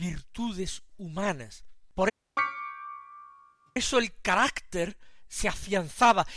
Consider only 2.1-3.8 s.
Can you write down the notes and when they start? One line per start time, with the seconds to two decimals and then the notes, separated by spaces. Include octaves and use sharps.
2.37 C#6 D6 F6 G6 B6 C#7